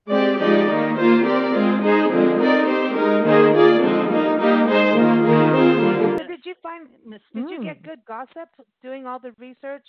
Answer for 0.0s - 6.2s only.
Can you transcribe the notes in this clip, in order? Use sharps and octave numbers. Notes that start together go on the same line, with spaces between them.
G#3 C4 G4 D5
F3 G#3 D#4 G4 D5
D#3 A#3 D#4
A#3 F4 C5
C4 G4 A#4 D5
G#3 C4 F4
G#3 D#4 G#4 C5
D3 F3 G#3 C4
C4 D#4 A#4 D5
C4 G4 C5
G#3 D#4 A#4
D#3 A#3 D#4 G#4 C5
A#3 F4 G#4 D5
D3 F3 G#3 C4 D#4
G3 A#3 D#4
G3 A#3 D#4 G4
G#3 D#4 G#4 C5
D#3 A#3 F4
D#3 A#3 F4 G#4
C4 F4 G#4 C5
D3 G3 A#3 F4